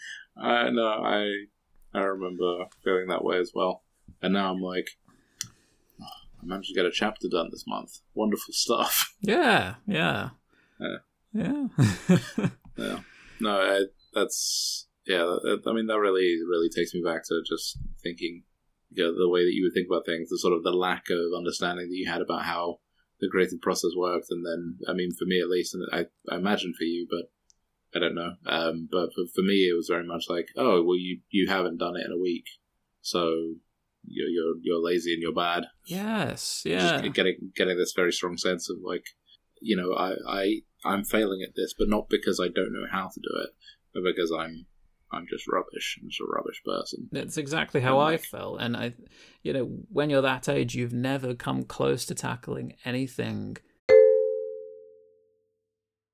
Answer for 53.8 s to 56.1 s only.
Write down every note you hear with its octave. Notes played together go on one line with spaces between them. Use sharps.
A4 C5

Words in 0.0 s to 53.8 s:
I know I I remember feeling that way as well and now I'm like "Oh, I managed to get a chapter done this month wonderful stuff yeah, yeah, Yeah. yeah. Yeah. No, I, that's yeah. I mean, that really really takes me back to just thinking, you know, the way that you would think about things, the sort of the lack of understanding that you had about how the creative process worked, and then I mean, for me at least, and I, I imagine for you, but I don't know. Um, but for, for me, it was very much like, oh, well, you you haven't done it in a week, so you're you're, you're lazy and you're bad yes, yeah. just getting getting this very strong sense of like, you know, I, I I'm failing at this, but not because I don't know how to do it, but because I'm I'm just rubbish. I'm just a rubbish person. That's exactly how I felt. And I, you know, when you're that age, you've never come close to tackling anything